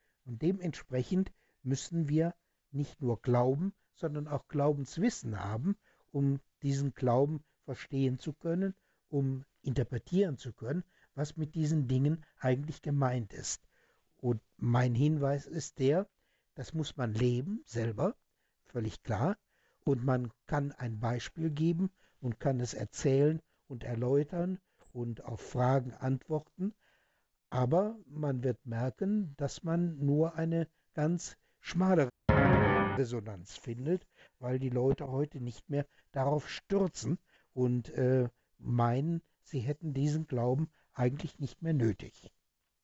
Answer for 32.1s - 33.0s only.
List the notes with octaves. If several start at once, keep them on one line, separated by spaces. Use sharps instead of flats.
G#2
C#3
F#3
G#2
G2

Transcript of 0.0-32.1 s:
Und dementsprechend müssen wir nicht nur glauben, sondern auch Glaubenswissen haben, um diesen Glauben verstehen zu können, um interpretieren zu können, was mit diesen Dingen eigentlich gemeint ist. Und mein Hinweis ist der, das muss man leben selber, völlig klar, und man kann ein Beispiel geben und kann es erzählen und erläutern und auf Fragen antworten, aber man wird merken, dass man nur eine ganz schmale